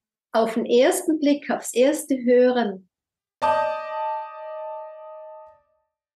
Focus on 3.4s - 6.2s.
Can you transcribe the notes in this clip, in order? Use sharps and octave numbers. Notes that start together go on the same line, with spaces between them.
D5 D#5 A5 D6 D#6 G6